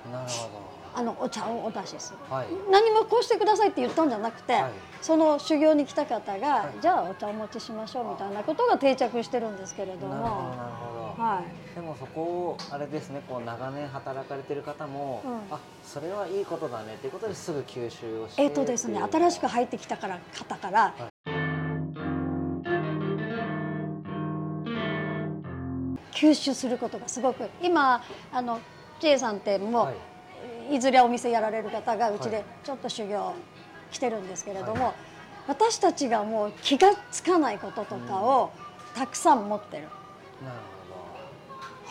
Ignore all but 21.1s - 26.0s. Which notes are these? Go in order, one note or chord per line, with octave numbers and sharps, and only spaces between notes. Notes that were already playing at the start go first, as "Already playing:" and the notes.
F2 D#3 A4
F2 D#3
G2 D#3 F4
D#4
G3
A3
A#3
G2 D#3 A3
G2 D#3
A#3
G2 D#3 A3
F2 C3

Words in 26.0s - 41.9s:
吸収することがすごく今あの千恵さんってもう、い、ずれお店やられる方がうちでちょっと修行来てるんですけれども、私たちがもう気が付かないこととかをたくさん持ってる。なるほど。